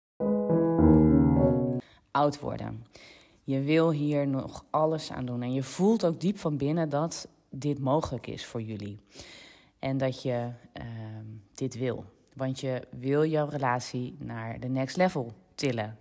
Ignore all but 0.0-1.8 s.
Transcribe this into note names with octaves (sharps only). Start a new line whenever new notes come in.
G#3 B4
E3
D#2
C#3
B2 C#5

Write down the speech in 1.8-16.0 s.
oud worden. Je wil hier nog alles aan doen. En je voelt ook diep van binnen dat dit mogelijk is voor jullie. En dat je uh, dit wil. Want je wil jouw relatie naar de next level tillen.